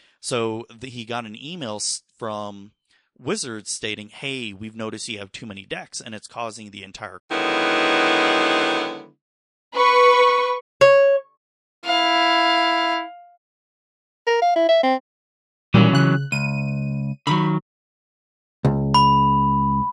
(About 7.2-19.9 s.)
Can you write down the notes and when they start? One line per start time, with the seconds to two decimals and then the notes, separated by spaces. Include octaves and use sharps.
7.31 D3 D#3 F#3 G#3 B3 E4
9.76 B4 C#6
10.81 C#5
11.86 E4 F5
14.27 A#4
14.42 F5
14.56 E4
14.69 E5
14.83 C4
15.74 A#2 D#3 E3 F#3 G3 C#4
15.93 C#3 F#6
16.32 C#2 D#7
17.27 D3 D#3 F#3 B5
18.65 C#2
18.94 B5